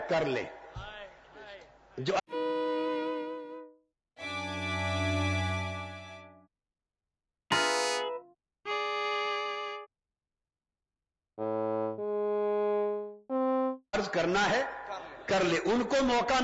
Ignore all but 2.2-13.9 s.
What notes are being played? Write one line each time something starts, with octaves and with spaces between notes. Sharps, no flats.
D#4 B4
F#2 D4 E5 G#5 D6
B3 F4 G#4 B4 E5 A#5
G#4 D5
A2
G#3
C4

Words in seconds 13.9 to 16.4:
عرض کرنا ہے، کر لے۔ ان کو موقع